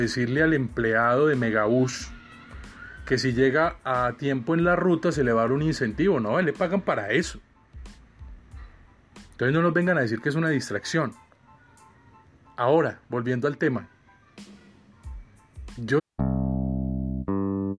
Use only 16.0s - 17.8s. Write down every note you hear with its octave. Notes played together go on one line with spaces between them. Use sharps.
C2
G2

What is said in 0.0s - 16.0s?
decirle al empleado de Megabús que si llega a tiempo en la ruta se le va a dar un incentivo, no, le pagan para eso. Entonces no nos vengan a decir que es una distracción. Ahora, volviendo al tema, yo